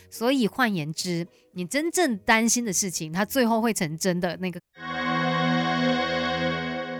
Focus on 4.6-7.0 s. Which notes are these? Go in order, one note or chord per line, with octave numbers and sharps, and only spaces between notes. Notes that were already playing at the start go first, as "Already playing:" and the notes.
E2 C5 F#5 C#6 G#6 A#6